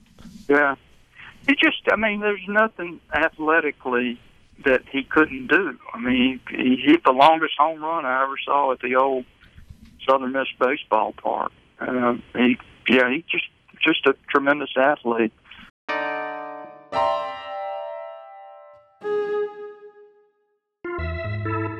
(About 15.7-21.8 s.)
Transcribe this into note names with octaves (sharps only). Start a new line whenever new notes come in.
D3 D#4 D5
D5 E5 G5 A#5 C6
G#4
F4
E2 E5
G#2
E4 A4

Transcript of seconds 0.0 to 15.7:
Yeah, it just I mean, there's nothing athletically that he couldn't do. I mean, he, he hit the longest home run I ever saw at the old Southern Miss baseball park. Uh, he, yeah, he just just a tremendous athlete.